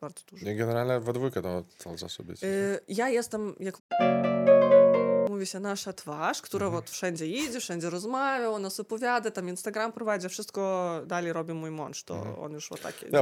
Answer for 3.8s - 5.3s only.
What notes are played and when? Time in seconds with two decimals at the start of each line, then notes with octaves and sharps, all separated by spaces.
3.91 F5
3.98 F#2 C#3 F#3 A#3 D5 E5
4.24 D5 E5
4.47 C#5 D#5
4.61 C5
4.71 B4 C#5
4.94 A#4 C5